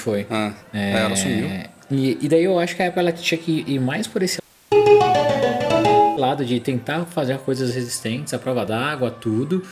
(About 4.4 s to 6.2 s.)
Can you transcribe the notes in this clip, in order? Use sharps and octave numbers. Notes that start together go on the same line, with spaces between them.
G#4
G#4
F#4
D4
C#4
B3
D4
E4
G#4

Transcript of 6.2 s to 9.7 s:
lado de tentar fazer coisas resistentes à prova d'água, tudo.